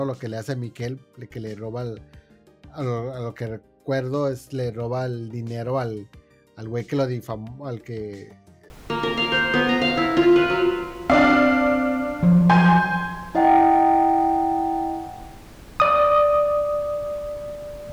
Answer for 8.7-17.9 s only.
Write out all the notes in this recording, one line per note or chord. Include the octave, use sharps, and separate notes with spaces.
A#3
A#4
F5
C5
B3
A#5
F5
E4
F4
B4
F#3
C4 D4 D5 F5
F3 F#3
G#5 C6 G6
E4 D#5 F#5 G5
D5 D#6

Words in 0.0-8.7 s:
Lo que le hace a Miquel, que le roba a, lo, que recuerdo es le roba el dinero al, al güey que lo difamó, al que